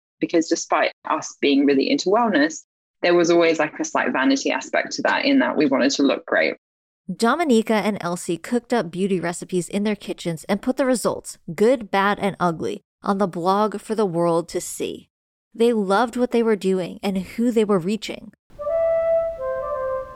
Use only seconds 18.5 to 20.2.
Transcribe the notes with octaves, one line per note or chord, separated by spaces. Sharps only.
D5
E5
C5
D5
C5